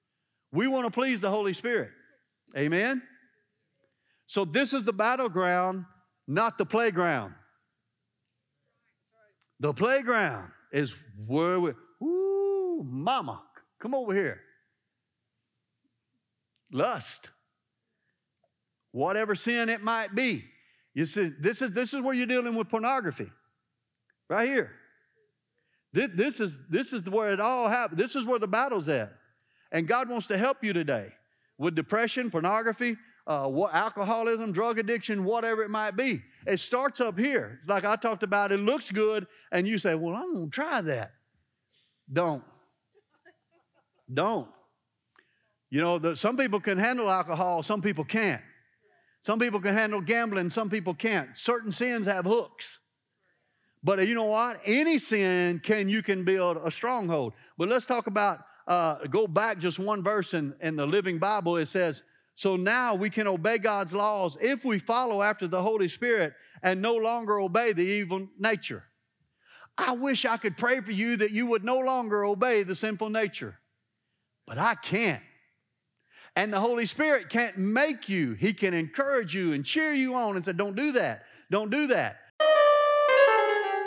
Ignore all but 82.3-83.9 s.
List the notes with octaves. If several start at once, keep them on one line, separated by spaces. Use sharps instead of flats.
D#5
D5
C5
C#5
A4
G#4
G#4
G4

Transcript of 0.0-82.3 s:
We want to please the Holy Spirit. Amen. So this is the battleground, not the playground. The playground is where we. Ooh, mama, come over here lust, whatever sin it might be. You see, this is, this is where you're dealing with pornography, right here. This, this, is, this is where it all happens. This is where the battle's at. And God wants to help you today with depression, pornography, uh, what, alcoholism, drug addiction, whatever it might be. It starts up here. It's like I talked about, it looks good, and you say, Well, I'm going to try that. Don't. Don't. You know, the, some people can handle alcohol, some people can't. Some people can handle gambling, some people can't. Certain sins have hooks. But you know what? Any sin can you can build a stronghold. But let's talk about uh, go back just one verse in, in the Living Bible. It says, "So now we can obey God's laws if we follow after the Holy Spirit and no longer obey the evil nature." I wish I could pray for you that you would no longer obey the sinful nature, but I can't. And the Holy Spirit can't make you. He can encourage you and cheer you on and say, Don't do that. Don't do that.